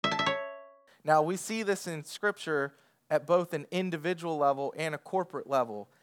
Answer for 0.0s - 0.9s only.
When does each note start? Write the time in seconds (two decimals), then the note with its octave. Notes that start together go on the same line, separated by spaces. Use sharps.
0.04 E5
0.11 A5
0.19 E5
0.26 C#5